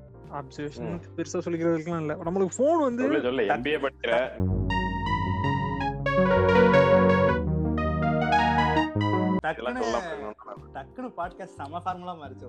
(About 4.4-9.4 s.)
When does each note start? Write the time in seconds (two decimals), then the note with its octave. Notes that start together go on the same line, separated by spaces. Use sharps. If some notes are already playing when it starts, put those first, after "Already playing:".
Already playing: F#2
4.51 G#1
4.70 F#2 A#5
4.88 F#2
5.06 G#1 B5
5.26 F#2
5.44 C#3 A#5
5.62 G#1
5.80 C#3 G#5
6.00 C#3
6.06 C#5
6.18 F#3
6.25 B4
6.31 A#4
6.37 F#2
6.48 A#4
6.55 A#3 B4
6.73 C#3 C#5
6.91 F#3 C#5
7.09 F#3 C#5
7.28 D#2 B4
7.47 D#3
7.65 A#3
7.78 D#5
7.84 D#2
8.02 A#3 F5
8.21 A#3 F#5
8.32 G#5
8.39 A#3 A#5
8.58 A#3 B5
8.76 D#4 A#5
8.95 G#2
9.01 B5
9.13 F#3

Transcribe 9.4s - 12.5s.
டக்குனு பாட்காஸ்ட் செம ஃபார்முலா மாறிச்சு.